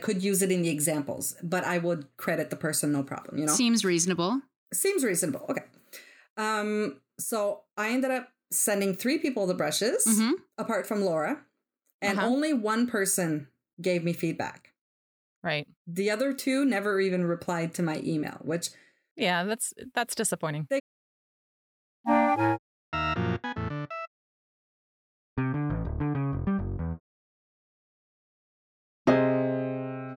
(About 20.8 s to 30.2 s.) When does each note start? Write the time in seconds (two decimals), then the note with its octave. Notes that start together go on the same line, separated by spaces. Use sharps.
22.07 A#3 D4 G5
22.37 A2 A#4 G#5
22.93 D#2 E5 F5 A#5 E6
23.16 F#2 A#2 F3
23.44 B3 G#5
23.56 E2 A2
23.70 D3
23.90 E5
25.38 C3
25.54 D3
25.70 A1
25.85 D1
26.00 D3
26.15 C#3
26.33 F1
26.47 G3
26.59 F#1
26.79 E2
29.07 C3 G#4 C5 D#5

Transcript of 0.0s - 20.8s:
could use it in the examples, but I would credit the person no problem, you know? Seems reasonable. Seems reasonable. Okay. Um so I ended up sending three people the brushes mm-hmm. apart from Laura and uh-huh. only one person gave me feedback. Right. The other two never even replied to my email, which yeah, that's that's disappointing. They